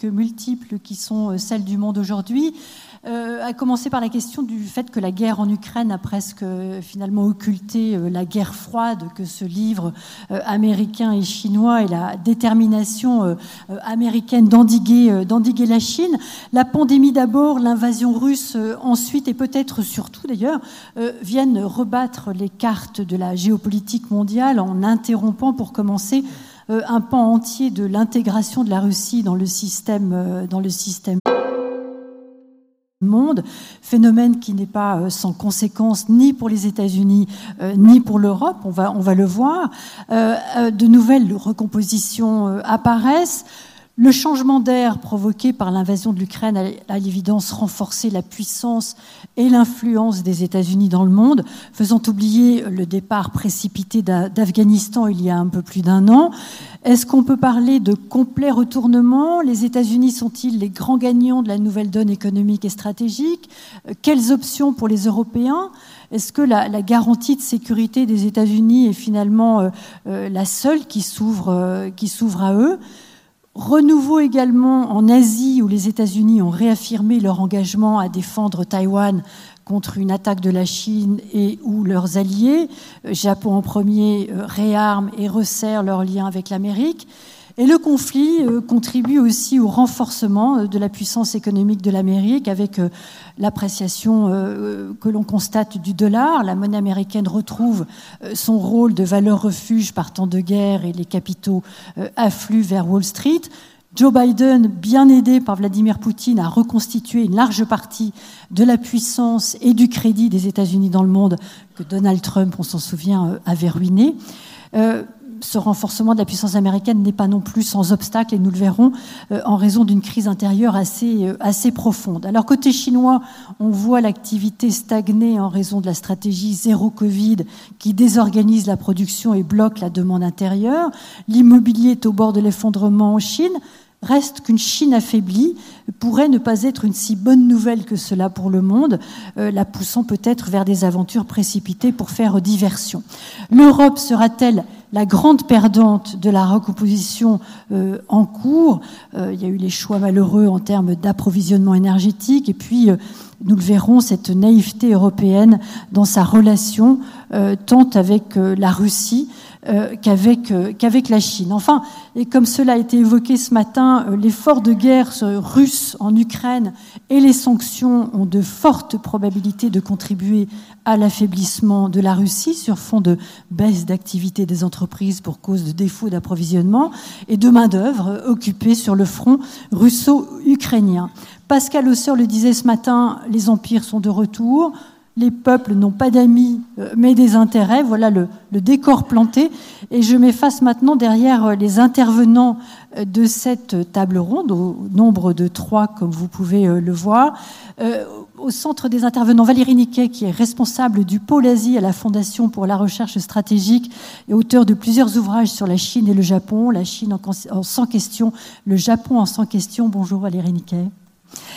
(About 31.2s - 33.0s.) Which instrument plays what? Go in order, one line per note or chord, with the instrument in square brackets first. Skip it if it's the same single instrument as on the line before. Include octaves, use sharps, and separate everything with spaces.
[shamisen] C4 B4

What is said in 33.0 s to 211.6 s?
monde, phénomène qui n'est pas euh, sans conséquence ni pour les États-Unis ni pour l'Europe, on va, on va le voir. de nouvelles recompositions apparaissent. Le changement d'air provoqué par l'invasion de l'Ukraine a à l'évidence renforcé la puissance et l'influence des États-Unis dans le monde, faisant oublier le départ précipité d'Afghanistan il y a un peu plus d'un an. Est-ce qu'on peut parler de complet retournement? Les États-Unis sont-ils les grands gagnants de la nouvelle donne économique et stratégique? Quelles options pour les Européens? Est-ce que la, garantie de sécurité des États-Unis est finalement euh, euh, la seule qui s'ouvre euh, à eux? Renouveau également en Asie, où les États-Unis ont réaffirmé leur engagement à défendre Taïwan contre une attaque de la Chine et où leurs alliés, euh, Japon en premier, euh, réarment et resserrent leurs liens avec l'Amérique. Et le conflit euh, contribue aussi au renforcement de la puissance économique de l'Amérique avec l'appréciation que l'on constate du dollar. La monnaie américaine retrouve son rôle de valeur refuge par temps de guerre et les capitaux affluent vers Wall Street. Joe Biden, bien aidé par Vladimir Poutine, a reconstitué une large partie de la puissance et du crédit des États-Unis dans le monde que Donald Trump, on s'en souvient, avait ruiné ce renforcement de la puissance américaine n'est pas non plus sans obstacle, et nous le verrons, euh, en raison d'une crise intérieure assez, euh, assez profonde. Alors côté chinois, on voit l'activité stagner en raison de la stratégie zéro Covid qui désorganise la production et bloque la demande intérieure. L'immobilier est au bord de l'effondrement en Chine. Reste qu'une Chine affaiblie pourrait ne pas être une si bonne nouvelle que cela pour le monde, euh, la poussant peut-être vers des aventures précipitées pour faire diversion. L'Europe sera-t-elle la grande perdante de la recomposition euh, en cours. Euh, il y a eu les choix malheureux en termes d'approvisionnement énergétique et puis, euh, nous le verrons, cette naïveté européenne dans sa relation tant avec la Russie qu'avec qu'avec la Chine. Enfin, et comme cela a été évoqué ce matin, l'effort de guerre russe en Ukraine et les sanctions ont de fortes probabilités de contribuer à l'affaiblissement de la Russie sur fond de baisse d'activité des entreprises pour cause de défaut d'approvisionnement et de main-d'œuvre occupée sur le front russo-ukrainien. Pascal Hausseur le disait ce matin, les empires sont de retour, les peuples n'ont pas d'amis euh, mais des intérêts. Voilà le, décor planté. Et je m'efface maintenant derrière euh, les intervenants euh, de cette table ronde, au nombre de trois comme vous pouvez le voir. au centre des intervenants, Valérie Niquet, qui est responsable du pôle Asie à la Fondation pour la recherche stratégique et auteur de plusieurs ouvrages sur la Chine et le Japon. La Chine en, en 100 questions, le Japon en 100 questions. Bonjour Valérie Niquet.